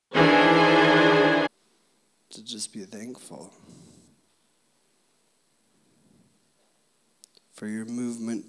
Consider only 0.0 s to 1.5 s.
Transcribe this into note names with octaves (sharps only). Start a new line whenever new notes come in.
D#3 E3 D4 G#4 C5 G#5